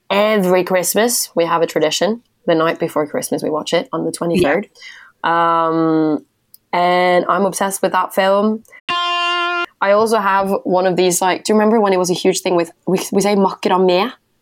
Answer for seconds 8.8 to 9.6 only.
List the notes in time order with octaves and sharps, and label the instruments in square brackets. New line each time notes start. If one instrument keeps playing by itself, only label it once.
[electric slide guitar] F4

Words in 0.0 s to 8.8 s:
Every Christmas, we have a tradition. The night before Christmas, we watch it on the 23rd. Um, and I'm obsessed with that film.